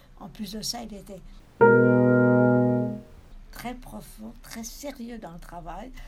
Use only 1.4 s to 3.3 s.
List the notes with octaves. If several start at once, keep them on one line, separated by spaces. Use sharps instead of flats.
B2 G#3 A#4